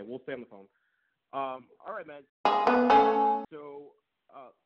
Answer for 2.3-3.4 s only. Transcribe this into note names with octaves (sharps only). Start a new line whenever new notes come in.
G#3
B3
A3 C#4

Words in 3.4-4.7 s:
So uh,